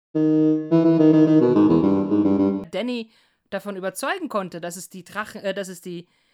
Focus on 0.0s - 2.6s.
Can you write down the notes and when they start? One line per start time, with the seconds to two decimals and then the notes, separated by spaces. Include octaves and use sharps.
0.15 D#3
0.71 E3
0.84 E3
0.99 D#3
1.12 D#3
1.27 D#3
1.41 B2
1.55 G#2
1.69 E2
1.83 G2
2.10 G#2
2.24 G2
2.38 G2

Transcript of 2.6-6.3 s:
Danny davon überzeugen konnte, dass es die Drachen, äh, dass es die